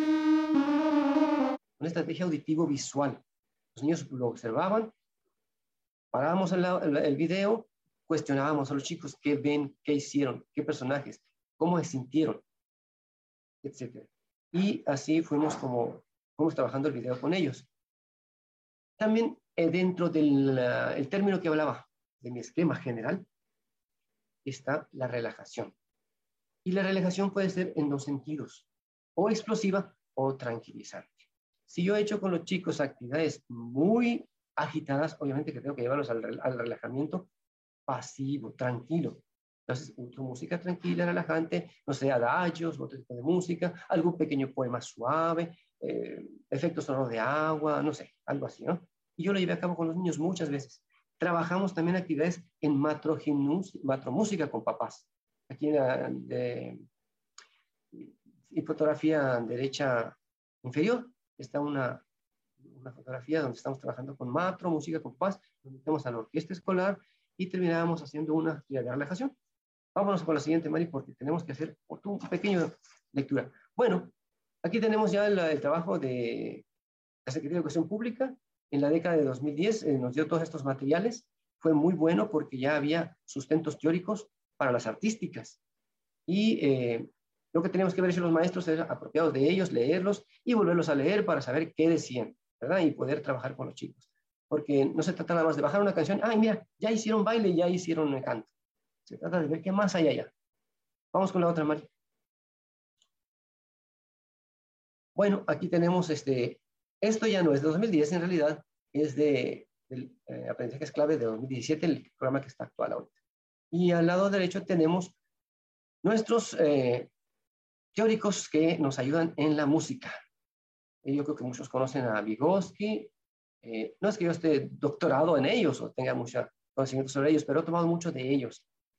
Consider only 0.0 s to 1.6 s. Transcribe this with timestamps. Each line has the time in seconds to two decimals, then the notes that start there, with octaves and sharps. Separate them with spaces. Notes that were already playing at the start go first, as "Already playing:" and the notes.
Already playing: D#4
0.54 C#4
0.66 D4
0.78 D#4
0.91 D4
1.02 C#4
1.15 D#4
1.27 D4
1.39 C4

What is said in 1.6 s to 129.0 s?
una estrategia auditivo-visual. Los niños lo observaban, parábamos el, el, el, video, cuestionábamos a los chicos qué ven, qué hicieron, qué personajes, cómo se sintieron, etc. Y así fuimos como, fuimos trabajando el video con ellos. También eh, dentro del el término que hablaba de mi esquema general está la relajación. Y la relajación puede ser en dos sentidos, o explosiva o tranquilizante. Si yo he hecho con los chicos actividades muy agitadas, obviamente que tengo que llevarlos al, al relajamiento pasivo, tranquilo. Entonces, música tranquila, relajante, no sé, adagios, otro tipo de música, algún pequeño poema suave, eh, efectos sonoros de agua, no sé, algo así, ¿no? Y yo lo llevé a cabo con los niños muchas veces. Trabajamos también actividades en matromúsica con papás. Aquí en la de, y fotografía derecha inferior está una, una fotografía donde estamos trabajando con matro, música con papás, donde metemos a la orquesta escolar y terminamos haciendo una actividad de relajación. Vámonos con la siguiente, Mari, porque tenemos que hacer un pequeño lectura. Bueno, Aquí tenemos ya el, el trabajo de la Secretaría de Educación Pública. En la década de 2010 eh, nos dio todos estos materiales. Fue muy bueno porque ya había sustentos teóricos para las artísticas. Y eh, lo que teníamos que ver es los maestros era apropiados de ellos, leerlos y volverlos a leer para saber qué decían, ¿verdad? Y poder trabajar con los chicos. Porque no se trata nada más de bajar una canción, ay, mira, ya hicieron baile, ya hicieron canto. Se trata de ver qué más hay allá. Vamos con la otra, María. Bueno, aquí tenemos este, esto ya no es de 2010 en realidad, es de, del eh, aprendizaje clave de 2017, el programa que está actual ahorita. Y al lado derecho tenemos nuestros eh, teóricos que nos ayudan en la música. Yo creo que muchos conocen a Vygotsky. Eh, no es que yo esté doctorado en ellos o tenga mucho conocimiento sobre ellos, pero he tomado mucho de ellos.